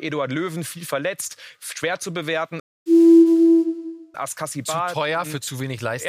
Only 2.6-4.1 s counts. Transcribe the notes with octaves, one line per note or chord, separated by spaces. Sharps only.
E4
E4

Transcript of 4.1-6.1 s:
Askasibar. Zu teuer für zu wenig Leistung.